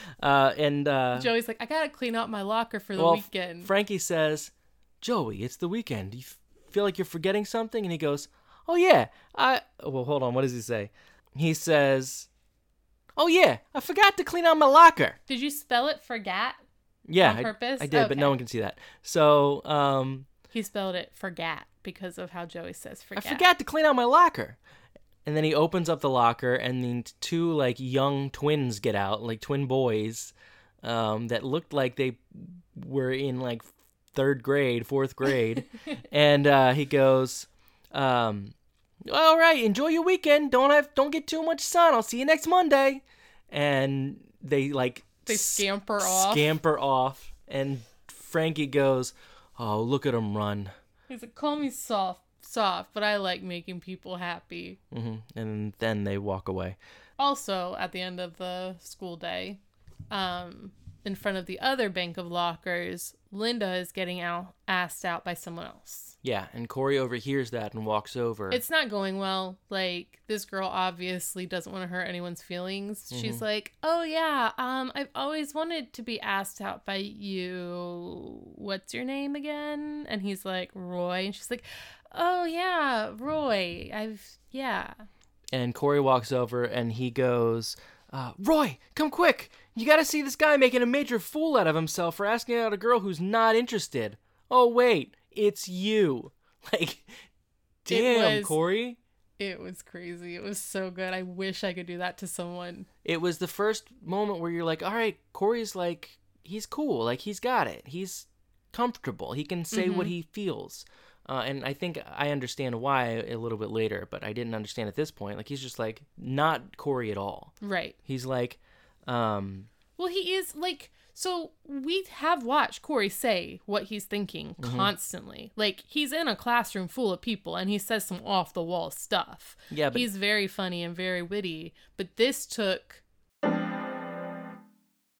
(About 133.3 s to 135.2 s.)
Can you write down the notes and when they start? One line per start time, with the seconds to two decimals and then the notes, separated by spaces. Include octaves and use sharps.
133.43 F3 G#3 B3 C4 D4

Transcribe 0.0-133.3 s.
Uh, and uh, Joey's like, I gotta clean out my locker for the well, weekend. Frankie says, "Joey, it's the weekend. You f- feel like you're forgetting something?" And he goes, "Oh yeah, I." Well, hold on. What does he say? He says, "Oh yeah, I forgot to clean out my locker." Did you spell it forgat? Yeah, On I- purpose? I, did, but no one can see that. So, um, He spelled it forgat because of how Joey says I forget. forgot to clean out my locker. And then he opens up the locker, and then two like young twins get out, like twin boys, um, that looked like they were in like third grade, fourth grade. and uh, he goes, um, "All right, enjoy your weekend. Don't have, don't get too much sun. I'll see you next Monday." And they like They scamper off. scamper off, and Frankie goes, "Oh, look at him run." He's like, call me soft, soft, but I like making people happy. hmm And then they walk away. Also, at the end of the school day, um, in front of the other bank of lockers, Linda is getting out asked out by someone else. Yeah, and Cory overhears that and walks over. It's not going well. Like this girl obviously doesn't want to hurt anyone's feelings. Mm-hmm. She's like, "Oh yeah, um I've always wanted to be asked out by you. What's your name again?" And he's like, "Roy." And she's like, "Oh yeah, Roy. I've yeah." and Cory walks over and he goes, uh, Roy, come quick! You gotta see this guy making a major fool out of himself for asking out a girl who's not interested. Oh, wait, it's you. Like, damn, was- Cory. It was crazy. It was so good. I wish I could do that to someone. It was the first moment where you're like, all right, Cory's like, he's cool. Like, he's got it. He's comfortable. He can say what he feels. Uh, and I think I understand why a little bit later, but I didn't understand at this point. Like, he's just like, not Cory at all. Right. He's like, um, Well, he is like so we have watched Cory say what he's thinking Mm-hmm. constantly. Like he's in a classroom full of people and he says some off the wall stuff. Yeah, but- he's very funny and very witty, but this took